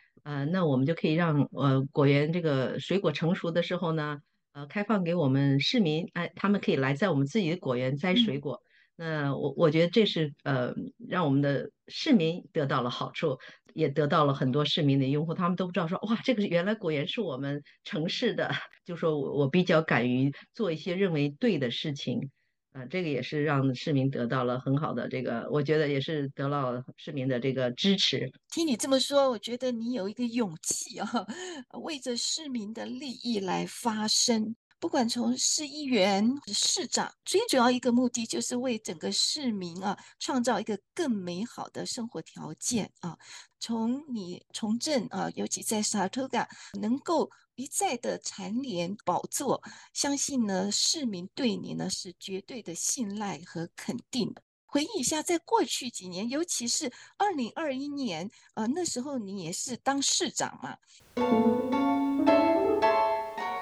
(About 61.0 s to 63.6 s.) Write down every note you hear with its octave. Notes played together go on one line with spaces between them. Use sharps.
B3 C#5 F5 A5
A3
B3
C4
C#4 C#5 F5 A5
D#4
D4 C#5 E5 A5 C6
E4
G4
A4
G#4
C#5 E5 A5 C6
A#4 C#5 F#5 A#5